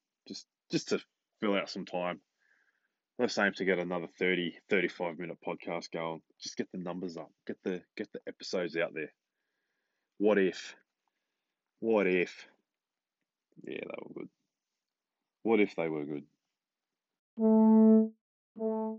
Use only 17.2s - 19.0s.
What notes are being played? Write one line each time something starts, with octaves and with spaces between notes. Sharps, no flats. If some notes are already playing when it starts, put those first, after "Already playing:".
A3
A3